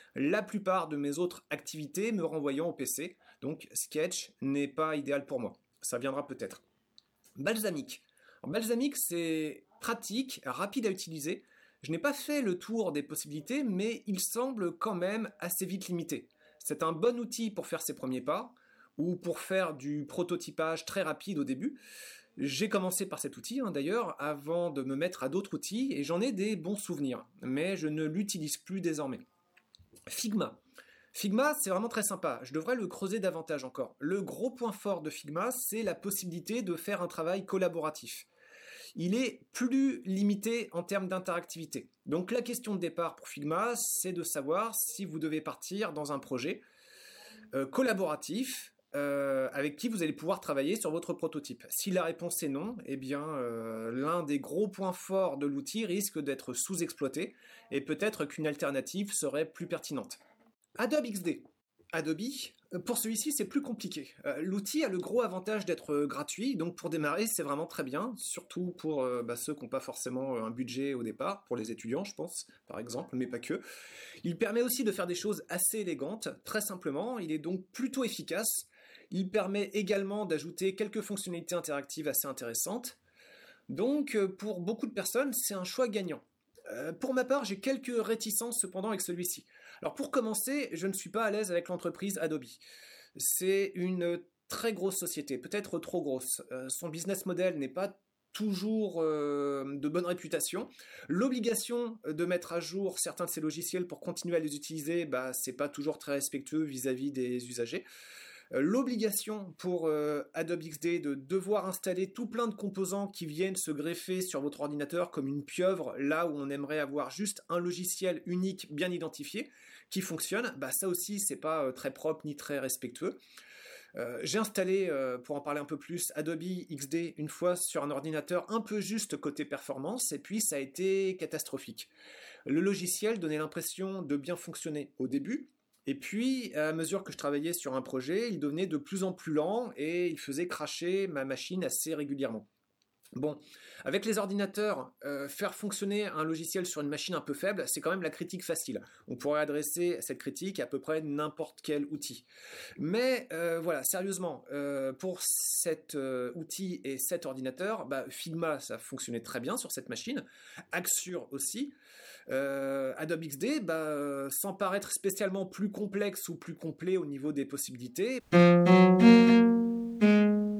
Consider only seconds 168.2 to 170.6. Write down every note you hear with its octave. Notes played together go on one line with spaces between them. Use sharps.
F3
F#3
A#3
G#3